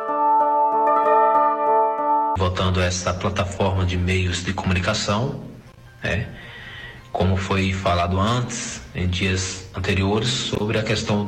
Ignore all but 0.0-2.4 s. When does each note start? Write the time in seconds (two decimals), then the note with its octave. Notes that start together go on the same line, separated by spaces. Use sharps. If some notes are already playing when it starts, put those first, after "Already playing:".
Already playing: A3 D5 E5
0.08 D4
0.40 D4
0.72 A3
0.87 D5
0.96 E5
1.03 A3 D5
1.34 D4 D5
1.66 A3
1.98 D4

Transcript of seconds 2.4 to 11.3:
voltando a essa plataforma de meios de comunicação, né? Como foi falado antes, em dias anteriores, sobre a questão